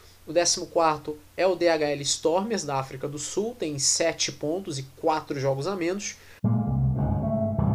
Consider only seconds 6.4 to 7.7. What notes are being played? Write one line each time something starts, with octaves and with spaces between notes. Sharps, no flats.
A#2 G#3 A#3
C2
G1 C#2 G#2 B2
G#2 A3
D1 C2 G#2 E3